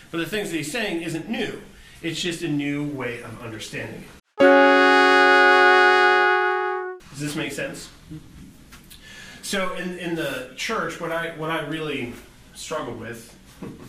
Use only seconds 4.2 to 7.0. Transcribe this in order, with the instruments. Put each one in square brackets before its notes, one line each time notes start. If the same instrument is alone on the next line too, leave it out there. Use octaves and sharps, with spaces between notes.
[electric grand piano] C#4 C#5 [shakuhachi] F#4 [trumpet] G#4